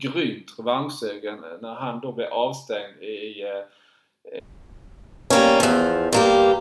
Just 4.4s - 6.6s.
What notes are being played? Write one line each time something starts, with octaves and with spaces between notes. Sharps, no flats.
G3 A#3 C#4
E2 F3
G2 A#3 G4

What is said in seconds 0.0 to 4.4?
grymt revanschsugen när han då blir avstängd i eh,